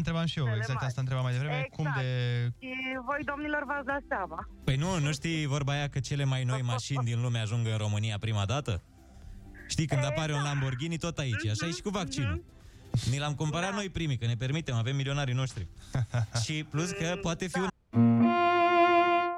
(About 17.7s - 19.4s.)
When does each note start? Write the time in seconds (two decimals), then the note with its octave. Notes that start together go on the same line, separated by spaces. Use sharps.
17.94 A#2
18.27 F4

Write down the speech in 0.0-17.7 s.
întrebam și eu, Cele exact mari. asta întrebam mai devreme. Exact. Cum de... Și voi, domnilor, v-ați dat seama. Păi nu, nu știi vorba aia că cele mai noi mașini din lume ajung în România prima dată? Știi, când apare un Lamborghini, tot aici. Așa e și cu vaccinul. Ni l-am cumpărat noi primii, că ne permitem, avem milionarii noștri. și plus că poate fi un